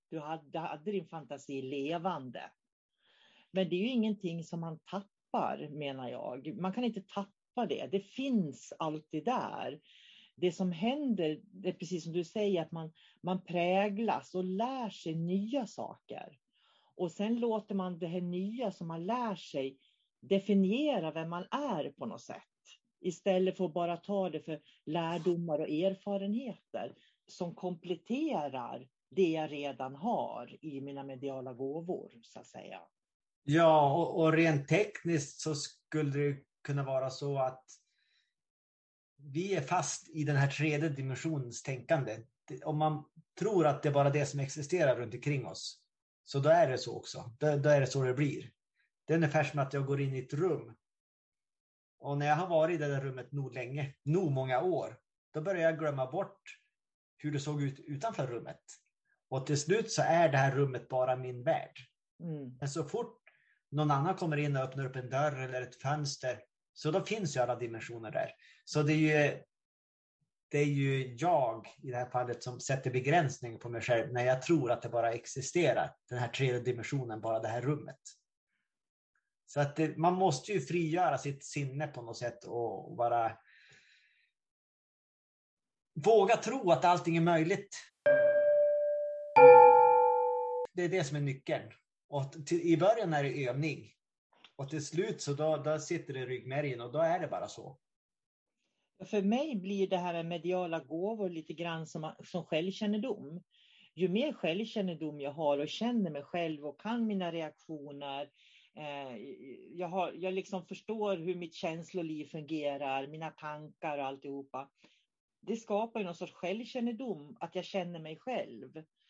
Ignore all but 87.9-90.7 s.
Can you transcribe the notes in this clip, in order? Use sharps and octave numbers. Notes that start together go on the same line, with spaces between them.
D5
B4 G#5 A5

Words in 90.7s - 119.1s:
Det är det som är nyckeln. Och till, I början är det övning. Och till slut så då, då sitter det i ryggmärgen och då är det bara så. För mig blir det här med mediala gåvor lite grann som, som självkännedom. Ju mer självkännedom jag har och känner mig själv och kan mina reaktioner, eh, jag, har, jag liksom förstår hur mitt känsloliv fungerar, mina tankar och alltihopa. Det skapar någon sorts självkännedom, att jag känner mig själv.